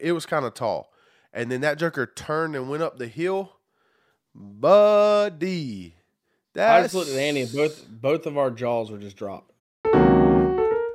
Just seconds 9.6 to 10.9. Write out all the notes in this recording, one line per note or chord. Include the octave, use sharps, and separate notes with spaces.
A4
C#2 C3 D#3 F#3 A#3 F#4
A4
A#4